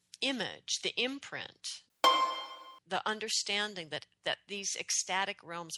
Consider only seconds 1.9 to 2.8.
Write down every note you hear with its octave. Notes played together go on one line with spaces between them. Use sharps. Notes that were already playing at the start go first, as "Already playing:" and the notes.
C6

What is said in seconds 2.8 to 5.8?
the understanding that that these ecstatic realms